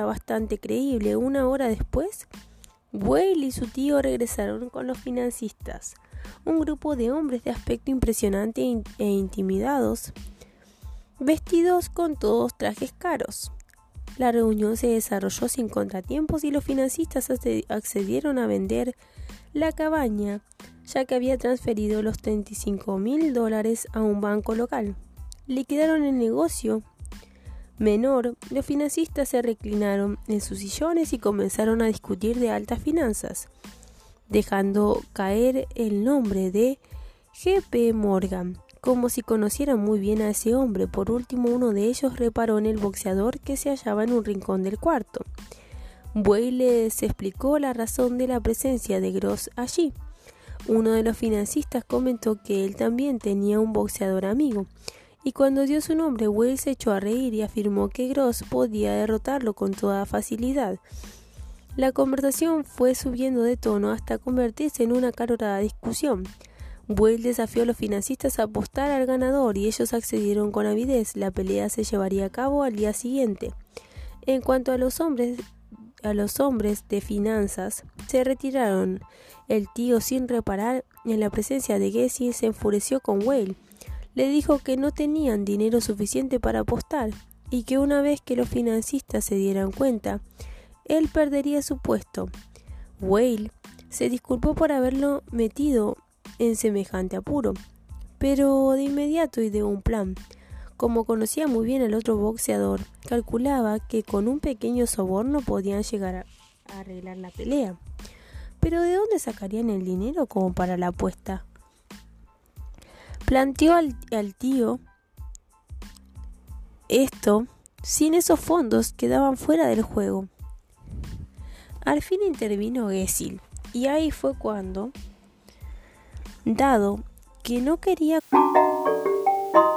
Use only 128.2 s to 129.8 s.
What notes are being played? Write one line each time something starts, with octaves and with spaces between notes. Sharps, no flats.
C#4 D4 F#4 A5 A#5 D6
F#4 D#5 E5 F#5 A#5
A4 D5 C#6
G4
G5
E4 F#4 D#5 A#5 C6 D#6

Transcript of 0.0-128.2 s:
bastante creíble, una hora después, Whale y su tío regresaron con los financistas, un grupo de hombres de aspecto impresionante e intimidados vestidos con todos trajes caros. La reunión se desarrolló sin contratiempos y los financistas accedieron a vender la cabaña, ya que había transferido los 35 mil dólares a un banco local. Liquidaron el negocio menor, los financistas se reclinaron en sus sillones y comenzaron a discutir de altas finanzas, dejando caer el nombre de G.P. Morgan, como si conocieran muy bien a ese hombre. Por último, uno de ellos reparó en el boxeador que se hallaba en un rincón del cuarto. Buey les explicó la razón de la presencia de Gross allí. Uno de los financistas comentó que él también tenía un boxeador amigo, y cuando dio su nombre, Will se echó a reír y afirmó que Gross podía derrotarlo con toda facilidad. La conversación fue subiendo de tono hasta convertirse en una calorada discusión. Buell desafió a los financistas a apostar al ganador y ellos accedieron con avidez. La pelea se llevaría a cabo al día siguiente. En cuanto a los hombres, a los hombres de finanzas, se retiraron. El tío, sin reparar en la presencia de Gessie, se enfureció con Whale. Le dijo que no tenían dinero suficiente para apostar y que una vez que los financistas se dieran cuenta, él perdería su puesto. Whale se disculpó por haberlo metido en semejante apuro, pero de inmediato y de un plan. Como conocía muy bien al otro boxeador, calculaba que con un pequeño soborno podían llegar a arreglar la pelea. Pero ¿de dónde sacarían el dinero como para la apuesta? planteó al, tío esto sin esos fondos quedaban fuera del juego. Al fin intervino Gessil y ahí fue cuando, dado que no quería